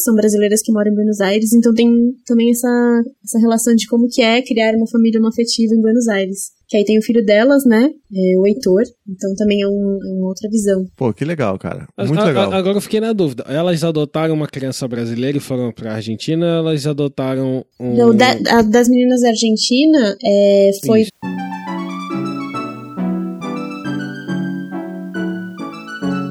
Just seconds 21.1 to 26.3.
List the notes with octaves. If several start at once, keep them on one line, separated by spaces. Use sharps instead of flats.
B2 F#3 C#4 A5
G5
A5
F#3 C#4 E4 B5
C#6
D6
D6
C#3 G3 C#4 E4 E6
E6
C#6
B2 A3 D4 E6
F#3 B3 E4
E3 G3 B3 D4 D6
E6
E6
C#3 G3 B3 D4 G6
F#6
G6
D3 F#3 C#4 E4 G6
F#3 C#4 E4
A2 F#3 A3 E4 F#6
E3 A3 C#4 D6
E6
F#6
C#3 F#3 A3 C#4 F#6
E6